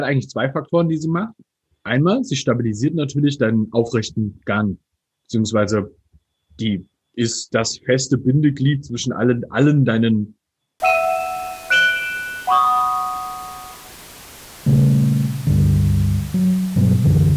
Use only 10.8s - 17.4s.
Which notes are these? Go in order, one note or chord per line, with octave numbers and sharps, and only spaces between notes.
E5 F#5 E6 D#7 E7
F#6 D7 E7 F#7 G7
F#5 B5 C#6 D#6
A#2 C#3 G3 A3
C#2 G2 D3 B3
F#3
G2 B2 F#3 G#3
C2 F#2 D3 E3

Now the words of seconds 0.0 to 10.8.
eigentlich zwei Faktoren, die sie macht. Einmal, sie stabilisiert natürlich deinen aufrechten Gang, beziehungsweise die ist das feste Bindeglied zwischen allen, allen deinen